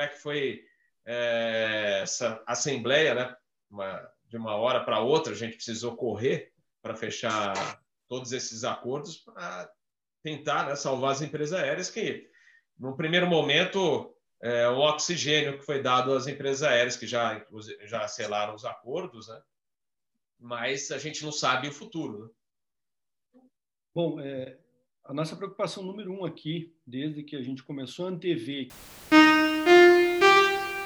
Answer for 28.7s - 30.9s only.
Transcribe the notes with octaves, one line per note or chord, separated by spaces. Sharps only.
D#4
F4
G4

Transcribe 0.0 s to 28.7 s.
é que foi é, essa assembleia, né? Uma, de uma hora para outra, a gente precisou correr para fechar todos esses acordos para tentar né, salvar as empresas aéreas que, no primeiro momento, é, o oxigênio que foi dado às empresas aéreas que já, já selaram os acordos, né? mas a gente não sabe o futuro. Né? Bom, é, a nossa preocupação número um aqui, desde que a gente começou a antever